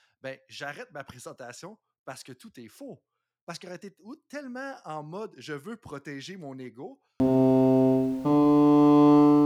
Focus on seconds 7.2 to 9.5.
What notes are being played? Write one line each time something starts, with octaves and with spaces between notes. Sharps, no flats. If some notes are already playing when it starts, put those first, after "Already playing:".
Already playing: C3
D3